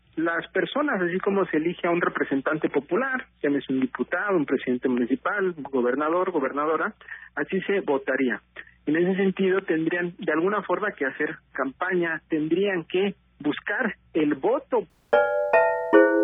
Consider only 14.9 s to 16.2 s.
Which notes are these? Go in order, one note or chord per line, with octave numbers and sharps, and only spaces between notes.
B4 D5 G#5
B4 E5 A5
E4 G#4 C5